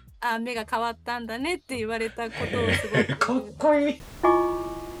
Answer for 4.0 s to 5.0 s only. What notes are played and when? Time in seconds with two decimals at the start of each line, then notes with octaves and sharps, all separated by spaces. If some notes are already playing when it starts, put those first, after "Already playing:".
4.23 E4 F4 D#5 G#5 C#6 D6